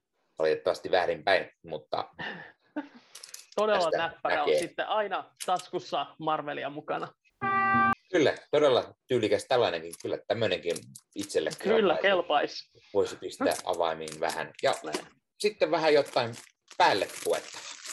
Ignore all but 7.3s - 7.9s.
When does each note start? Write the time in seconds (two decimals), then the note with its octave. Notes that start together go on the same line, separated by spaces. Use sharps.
7.42 A#2 G4
7.74 A#2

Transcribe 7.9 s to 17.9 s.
Kyllä, todella tyylikäs tällainenkin. Kyllä tämmöinenkin itselle Kyllä, kelpaisi. Voisi pistää avaimiin vähän. Ja Näin. sitten vähän jotain päälle puettavaa.